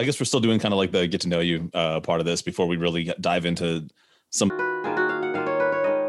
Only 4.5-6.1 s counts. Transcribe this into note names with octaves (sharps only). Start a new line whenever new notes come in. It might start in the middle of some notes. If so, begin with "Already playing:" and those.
Already playing: D#3 F4 F#4
B4
D#3 A#3 F4 G#4
F#4
F5
F#5
D#3 A#3 F4 F5
C#5
B4
C#5
D#3 G#3 D#4 D#5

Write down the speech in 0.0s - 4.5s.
guess we're still doing kind of like the get to know you uh part of this before we really dive into some